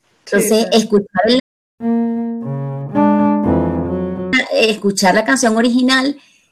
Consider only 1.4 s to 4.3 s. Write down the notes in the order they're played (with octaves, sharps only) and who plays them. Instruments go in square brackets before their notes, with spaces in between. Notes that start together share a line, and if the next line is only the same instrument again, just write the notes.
[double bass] A#3
C#3
G#3 D4
F2 E3
F#3